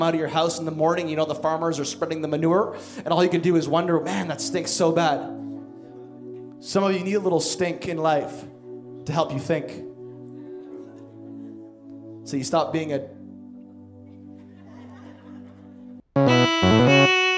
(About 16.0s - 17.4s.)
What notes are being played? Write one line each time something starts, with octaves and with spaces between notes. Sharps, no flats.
C#3
B2 E4
F#2
A2
B2
C#3 F#4